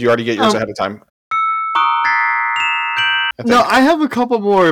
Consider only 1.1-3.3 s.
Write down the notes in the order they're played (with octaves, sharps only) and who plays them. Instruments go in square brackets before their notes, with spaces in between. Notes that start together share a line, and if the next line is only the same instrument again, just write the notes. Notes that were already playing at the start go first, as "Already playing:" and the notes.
[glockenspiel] E6 C#7
A#5 C#6 D#6 F#6 D7
F#6 G#6 A6 B6 C7
E7 F7
G6 D7 F#7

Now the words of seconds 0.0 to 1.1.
you already get yours Um, ahead of time?